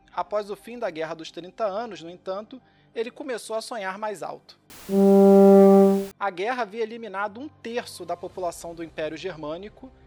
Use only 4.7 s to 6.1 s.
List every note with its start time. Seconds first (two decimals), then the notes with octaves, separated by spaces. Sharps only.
4.90 G3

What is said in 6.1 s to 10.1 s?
A guerra havia eliminado um terço da população do Império Germânico